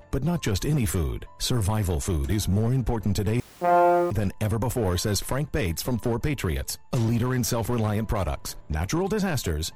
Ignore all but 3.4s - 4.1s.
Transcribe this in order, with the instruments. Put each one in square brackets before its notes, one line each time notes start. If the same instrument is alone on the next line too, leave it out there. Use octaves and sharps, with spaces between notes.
[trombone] F3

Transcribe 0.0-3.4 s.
but not just any food. Survival food is more important today